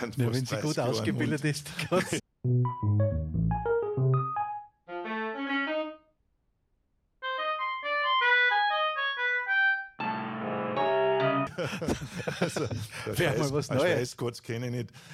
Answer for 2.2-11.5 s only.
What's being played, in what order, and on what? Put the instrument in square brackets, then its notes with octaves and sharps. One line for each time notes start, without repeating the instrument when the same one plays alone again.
[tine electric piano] B2
B5
G#2
C#5
D#2
A1
G#5
A#4
G#4
C3
D#6
G#5
[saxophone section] F3
A3
C#4
C#4
D#4
[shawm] C5
D#5
C6
D5
C6
B4
G#5
D#5
C#5
B4
G5
[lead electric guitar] C2 A2 [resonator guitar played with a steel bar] A5
[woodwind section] G#2 E3
[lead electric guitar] C2 E5 [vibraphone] G4 [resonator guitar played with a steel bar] C#5 [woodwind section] G#5 A#5
[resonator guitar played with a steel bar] C#3 [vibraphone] C#4 [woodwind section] D#5